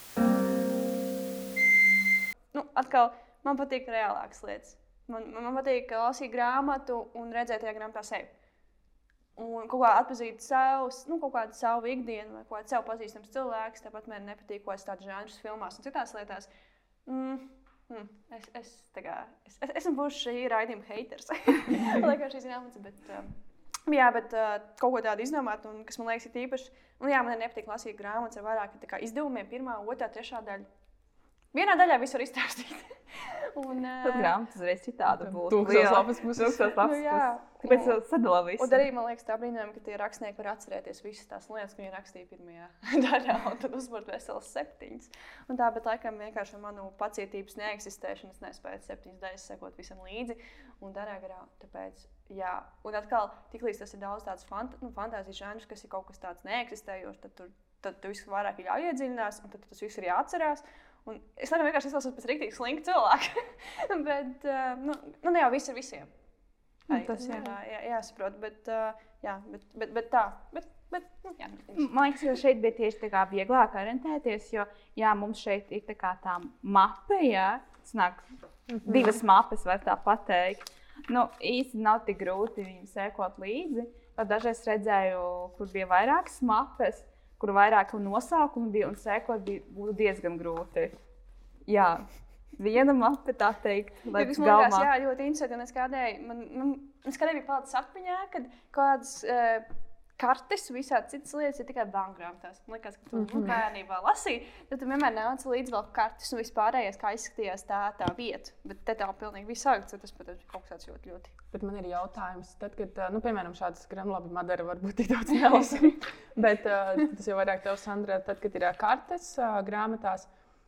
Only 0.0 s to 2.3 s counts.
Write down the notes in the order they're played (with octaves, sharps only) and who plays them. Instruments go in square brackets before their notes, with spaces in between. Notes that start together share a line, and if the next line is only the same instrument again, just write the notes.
[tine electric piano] G3 [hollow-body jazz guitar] A#3 C4
[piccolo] C7